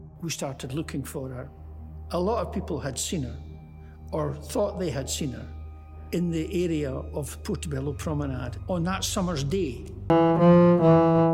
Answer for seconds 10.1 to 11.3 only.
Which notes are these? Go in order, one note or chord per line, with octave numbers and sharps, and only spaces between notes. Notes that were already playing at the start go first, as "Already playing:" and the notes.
Already playing: E3
F3
E3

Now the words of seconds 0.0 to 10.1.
We started looking for her. A lot of people had seen her, or thought they had seen her, in the area of Portobello Promenade on that summer's day.